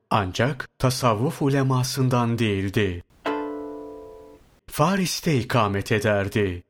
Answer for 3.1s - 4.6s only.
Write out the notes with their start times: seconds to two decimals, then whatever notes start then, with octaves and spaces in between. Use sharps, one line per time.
3.26 D4 F4 A4 B4 C5 E5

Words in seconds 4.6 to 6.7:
Faris'te ikamet ederdi.